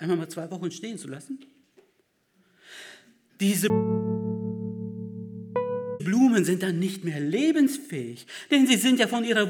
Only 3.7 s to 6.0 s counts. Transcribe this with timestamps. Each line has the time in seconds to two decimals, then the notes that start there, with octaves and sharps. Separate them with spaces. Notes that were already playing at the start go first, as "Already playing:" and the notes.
Already playing: A2 F#3 A3 A4
5.56 B4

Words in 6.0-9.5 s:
Blumen sind dann nicht mehr lebensfähig, denn sie sind ja von ihrer